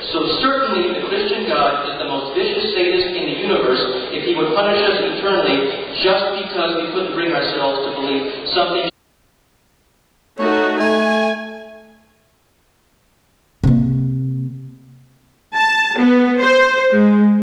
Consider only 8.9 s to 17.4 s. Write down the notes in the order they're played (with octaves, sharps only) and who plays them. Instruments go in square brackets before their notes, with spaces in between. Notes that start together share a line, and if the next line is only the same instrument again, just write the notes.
[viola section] A3 D#4 F#4 [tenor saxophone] C#5
[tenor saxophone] A3 [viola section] G#5
[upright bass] C3 A#3
[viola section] A5
B3
C5
G#3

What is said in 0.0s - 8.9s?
So certainly the Christian God is the most vicious sadist in the universe if he would punish us eternally just because we couldn't bring ourselves to believe something